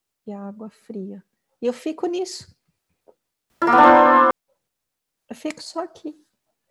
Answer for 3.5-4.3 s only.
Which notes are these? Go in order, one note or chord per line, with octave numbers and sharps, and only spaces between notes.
E4
A#3
B3
D4
C5